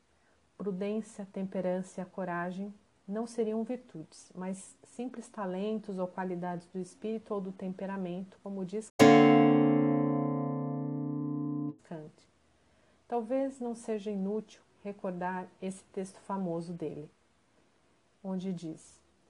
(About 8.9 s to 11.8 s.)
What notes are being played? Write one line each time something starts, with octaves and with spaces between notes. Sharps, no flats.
D3 A#3 C4 C#5 F5 F#5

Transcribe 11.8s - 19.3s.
Kant. Talvez não seja inútil recordar esse texto famoso dele, onde diz: